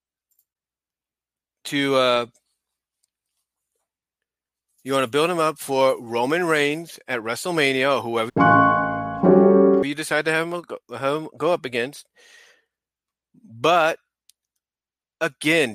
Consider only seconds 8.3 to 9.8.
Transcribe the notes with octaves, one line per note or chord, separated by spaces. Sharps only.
A1 F5 G#5 C6 C#6 F#6
G3 C#4 F#4 G4 A4 C#5